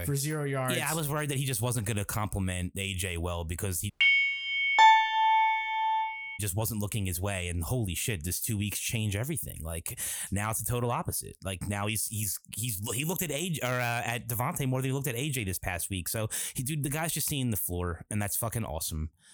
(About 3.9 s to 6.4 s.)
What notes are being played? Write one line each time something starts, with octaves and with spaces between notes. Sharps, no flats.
C#7 F7 G7
A5